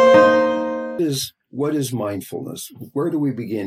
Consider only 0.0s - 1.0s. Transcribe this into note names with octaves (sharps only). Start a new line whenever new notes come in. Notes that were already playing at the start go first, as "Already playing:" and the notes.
Already playing: A#3 C5
D#4